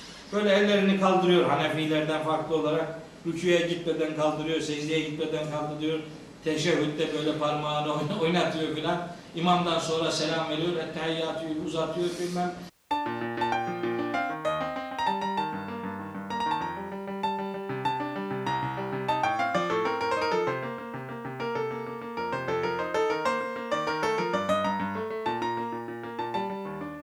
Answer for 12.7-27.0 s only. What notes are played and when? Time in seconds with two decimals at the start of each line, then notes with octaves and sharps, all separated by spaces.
12.91 D4 A5
13.06 A#2
13.21 A#2
13.37 A#2 A5
13.52 A#2 G5
13.67 F3
13.83 A#2
13.99 D4
14.14 C4 F5
14.29 D#3
14.45 D#2 D#5
14.61 C4
14.76 C4
14.91 C4
14.99 A#5
15.07 G3 A5
15.21 G3 A#5
15.37 D#3 A5
15.53 G2
15.68 A#3
15.83 G2
15.99 D#3
16.15 G2
16.30 A#3 A#5
16.40 A#5
16.46 D#3
16.51 A5
16.60 F2 A#5
16.77 G3
16.92 G3
17.07 G3
17.23 G3 A5
17.39 G3
17.54 G3
17.69 C3
17.85 C3 A5
18.00 D4
18.16 G3
18.31 C3
18.46 C2 A#5
18.62 C2
18.77 G3
18.92 C3
19.08 D#4 A5
19.23 A2 G5
19.39 C4 F5
19.54 F3 D5
19.70 A2 A4
19.85 C4 A#4
20.01 A2 A#4
20.11 C5
20.16 D#4
20.22 A#4
20.31 F3 A4
20.47 C3 C5
20.63 A#3
20.78 A#3
20.94 C3
21.09 A#3
21.25 C3
21.40 A#3 A#4
21.55 C3 A4
21.71 A#3
21.86 A#3
22.01 A#3
22.17 F2 A#4
22.32 C3 C5
22.48 F2 A4
22.63 F3 A#4
22.79 D#4 C5
22.94 D#4 A4
23.10 D#3 A#4
23.25 A#3 C5
23.41 A#3
23.56 A#3
23.72 D#3 D5
23.87 D#3 A#4
24.02 A3 A4
24.18 F3 A#4
24.33 G2 D5
24.49 G2 D#5
24.64 G2 A#5
24.80 G2
24.95 A3
25.10 A3
25.26 A#2 A5
25.42 A#2 A#5
25.57 A#3
25.72 A#2
25.88 A#2
26.03 A#3
26.18 A#2 A5
26.34 G3 A5
26.50 G3
26.65 D#2
26.81 D4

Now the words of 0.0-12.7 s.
Böyle ellerini kaldırıyor Hanefilerden farklı olarak. Rüküye gitmeden kaldırıyor, secdeye gitmeden kaldırıyor. Teşehhütte böyle parmağını oyn- oynatıyor filan. İmamdan sonra selam veriyor, ettehiyyatı uzatıyor bilmem.